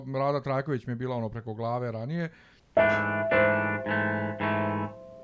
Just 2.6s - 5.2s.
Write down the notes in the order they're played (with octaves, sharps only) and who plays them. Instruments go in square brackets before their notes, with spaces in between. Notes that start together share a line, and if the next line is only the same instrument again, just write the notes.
[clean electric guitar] G#2 E3 A3 D4 [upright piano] E5
[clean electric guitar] G#2 E3 A3 D4 [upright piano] C5
[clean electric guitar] G#2 E3 A3
G#2 E3 A3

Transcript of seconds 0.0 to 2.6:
Rada Trajković mi je bila ono preko glave ranije,